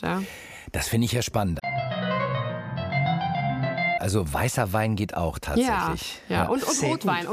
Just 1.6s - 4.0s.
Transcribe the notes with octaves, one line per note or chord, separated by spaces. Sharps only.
C2 F5
B2 E5
F#3 D#5
C2 B4
C5
C2 C#5
A#2 D#5
F3
C2
F#2 E5
C#3 F5
E3 F#5
F#2 G5
C#2 F5
C3
F3 E5
F5